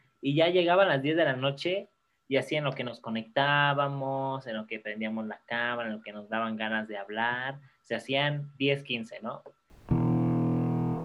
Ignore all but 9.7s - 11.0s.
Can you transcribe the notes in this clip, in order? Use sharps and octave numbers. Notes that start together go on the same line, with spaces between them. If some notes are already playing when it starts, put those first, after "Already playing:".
B2 E3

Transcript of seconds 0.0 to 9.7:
Y ya llegaban las 10 de la noche y así en lo que nos conectábamos, en lo que prendíamos la cámara, en lo que nos daban ganas de hablar, se hacían 10, 15, ¿no?